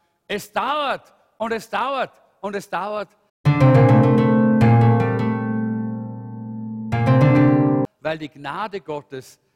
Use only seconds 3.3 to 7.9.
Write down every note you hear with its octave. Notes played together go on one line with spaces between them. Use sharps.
D3 D4
C3 C4
A#2 A#3
A3
A3
A3
A#2 A#3
A3
G3
A3
A#2 A#3
C3 C4
D3 D4
G3 G4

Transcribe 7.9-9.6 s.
weil die Gnade Gottes